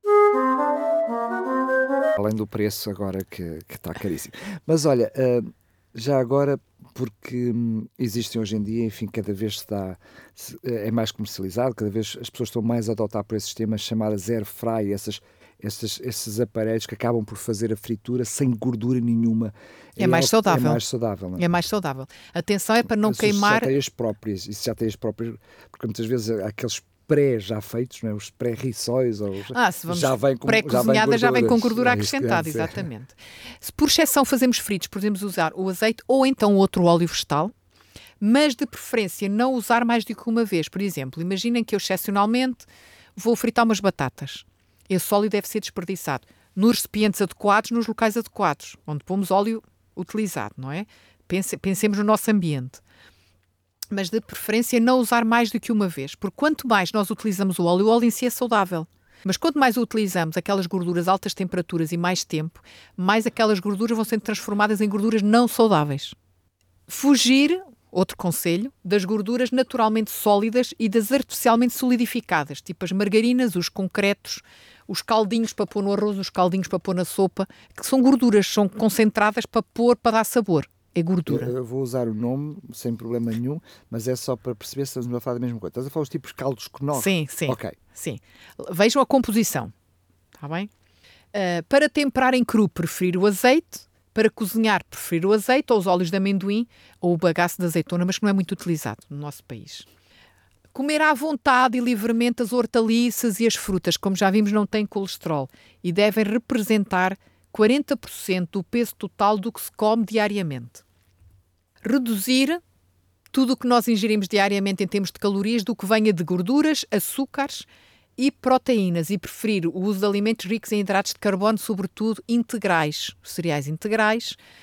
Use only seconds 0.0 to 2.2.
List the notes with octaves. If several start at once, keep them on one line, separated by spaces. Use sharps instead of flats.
G#4
C4
D4
E5
A#3
F#4
C4
C5
C#4
D#5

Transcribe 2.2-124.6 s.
além do preço agora que, que está caríssimo. Mas olha, uh, Já agora, porque hum, existem hoje em dia, enfim, cada vez se dá, se, é mais comercializado, cada vez as pessoas estão mais a adotar por esses sistemas chamadas air fry, essas, esses, esses aparelhos que acabam por fazer a fritura sem gordura nenhuma. É, mais saudável. É mais saudável. É? é mais saudável. Atenção é para não queimar. Já tem as próprias, isso já tem as próprias, porque muitas vezes aqueles pré já feitos, não é? os pré-rissóis, ah, se vamos já vem com pré-cozinhada já vem com gordura é acrescentada, exatamente. Se por exceção fazemos fritos, podemos usar o azeite ou então outro óleo vegetal, mas de preferência não usar mais do que uma vez. Por exemplo, imaginem que eu excepcionalmente vou fritar umas batatas. Esse óleo deve ser desperdiçado nos recipientes adequados, nos locais adequados, onde pomos óleo utilizado, não é? Pense, pensemos no nosso ambiente mas de preferência não usar mais do que uma vez, porque quanto mais nós utilizamos o óleo, o óleo em si é saudável. Mas quanto mais utilizamos, aquelas gorduras a altas temperaturas e mais tempo, mais aquelas gorduras vão sendo transformadas em gorduras não saudáveis. Fugir, outro conselho, das gorduras naturalmente sólidas e das artificialmente solidificadas, tipo as margarinas, os concretos, os caldinhos para pôr no arroz, os caldinhos para pôr na sopa, que são gorduras, são concentradas para pôr, para dar sabor é gordura. Eu, eu, vou usar o nome sem problema nenhum, mas é só para perceber se estamos a falar da mesma coisa. Estás a falar os tipos de caldos Knorr? Sim, sim. Ok. Sim. Vejam a composição. Está bem? Uh, para temperar em cru, preferir o azeite. Para cozinhar, preferir o azeite ou os óleos de amendoim ou o bagaço de azeitona, mas que não é muito utilizado no nosso país. Comer à vontade e livremente as hortaliças e as frutas, como já vimos, não têm colesterol e devem representar 40% do peso total do que se come diariamente reduzir tudo o que nós ingerimos diariamente em termos de calorias do que venha de gorduras, açúcares e proteínas e preferir o uso de alimentos ricos em hidratos de carbono, sobretudo integrais, cereais integrais